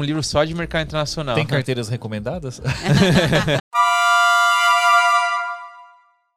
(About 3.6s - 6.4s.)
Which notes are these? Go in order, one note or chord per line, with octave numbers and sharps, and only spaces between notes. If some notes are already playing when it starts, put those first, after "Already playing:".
F5 B5 D6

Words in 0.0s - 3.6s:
livro só de mercado internacional. Tem carteiras recomendadas?